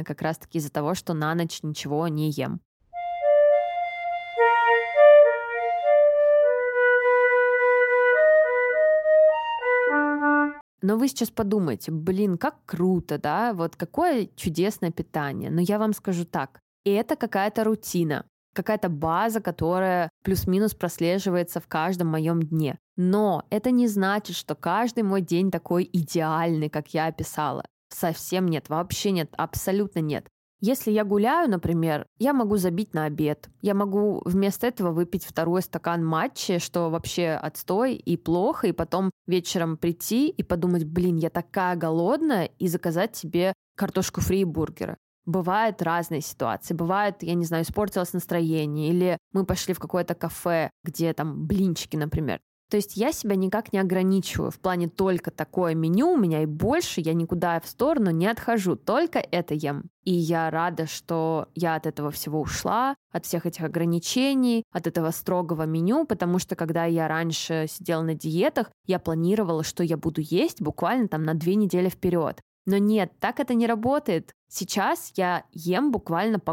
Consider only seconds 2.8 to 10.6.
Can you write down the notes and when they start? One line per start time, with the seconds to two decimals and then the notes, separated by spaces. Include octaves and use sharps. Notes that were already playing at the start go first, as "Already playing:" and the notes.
2.92 F5
3.20 D5
3.49 F5
3.79 F5
4.08 F5
4.37 A#4
4.66 F5
4.95 D5
5.24 A#4
5.54 F5
5.82 D5
6.12 D5
6.41 B4
6.69 B4
6.98 B4
7.27 B4
7.56 B4
7.85 B4
8.15 D#5
8.43 B4
8.72 D#5
9.01 D#5
9.30 A#5
9.59 B4
9.88 D4
10.17 D4